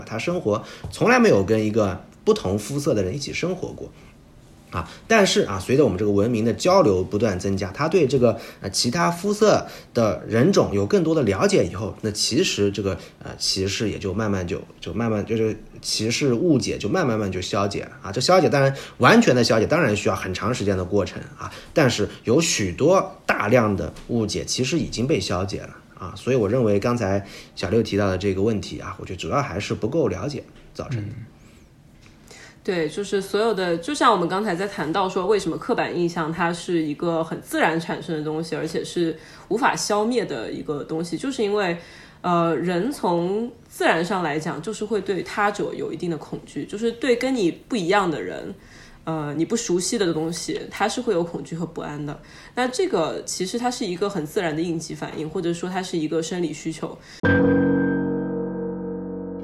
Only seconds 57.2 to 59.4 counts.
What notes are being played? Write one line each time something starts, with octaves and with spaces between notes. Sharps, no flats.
F#1 F#2 B4 G6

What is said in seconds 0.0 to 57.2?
他生活从来没有跟一个不同肤色的人一起生活过。啊，但是啊，随着我们这个文明的交流不断增加，他对这个呃其他肤色的人种有更多的了解以后，那其实这个呃歧视也就慢慢就就慢慢就是歧视误解就慢慢慢就消解了啊。这消解当然完全的消解当然需要很长时间的过程啊，但是有许多大量的误解其实已经被消解了啊。所以我认为刚才小六提到的这个问题啊，我觉得主要还是不够了解造成的。对，就是所有的，就像我们刚才在谈到说，为什么刻板印象它是一个很自然产生的东西，而且是无法消灭的一个东西，就是因为，呃，人从自然上来讲，就是会对他者有一定的恐惧，就是对跟你不一样的人，呃，你不熟悉的东西，他是会有恐惧和不安的。那这个其实它是一个很自然的应激反应，或者说它是一个生理需求，